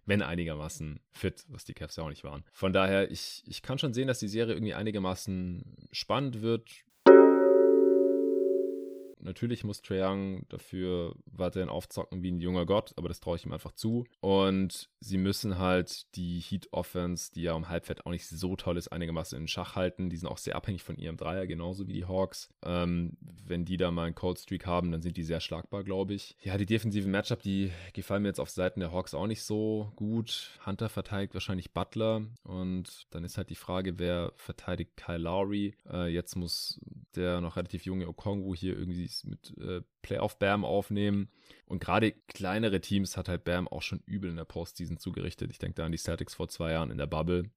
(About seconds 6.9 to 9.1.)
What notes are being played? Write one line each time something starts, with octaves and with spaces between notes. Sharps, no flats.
C#4 F#4 G4 A4 C#5